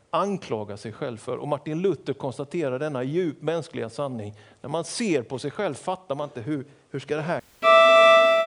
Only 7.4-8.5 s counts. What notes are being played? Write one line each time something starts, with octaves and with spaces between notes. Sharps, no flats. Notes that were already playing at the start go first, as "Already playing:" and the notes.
E5 D6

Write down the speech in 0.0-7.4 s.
anklaga sig själv för. Och Martin Luther konstaterar denna djup mänskliga sanning. När man ser på sig själv fattar man inte hur, hur ska det här